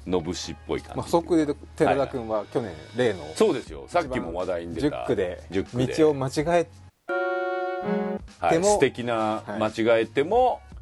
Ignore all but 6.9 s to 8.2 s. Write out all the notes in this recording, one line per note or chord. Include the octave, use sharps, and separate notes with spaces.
F4 F#4 C#5 F6
F#3 G#3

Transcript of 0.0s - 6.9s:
信氏っぽい感じ、まあ、そこで寺田君は去年例のそうですよ。さっきも話題に出た。10区で10区で。道を間違え